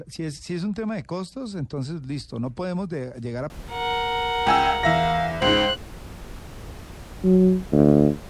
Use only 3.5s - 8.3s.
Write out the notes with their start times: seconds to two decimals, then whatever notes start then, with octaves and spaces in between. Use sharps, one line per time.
3.71 A#4 F#5
4.47 C#2 G5 G#5 E6
4.83 E2 E5 F5 A#6
5.42 C#2 G#2 C5 F#6
7.24 F#3
7.72 D2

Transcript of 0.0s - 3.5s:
Si es, si es un tema de costos, entonces listo, no podemos de- llegar a